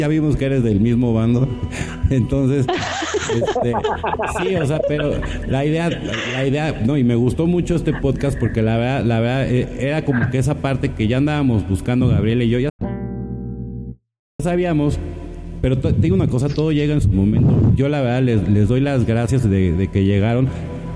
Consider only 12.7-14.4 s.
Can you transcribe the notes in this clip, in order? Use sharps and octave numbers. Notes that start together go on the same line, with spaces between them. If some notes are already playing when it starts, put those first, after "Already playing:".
B1 A#2 C#3 G3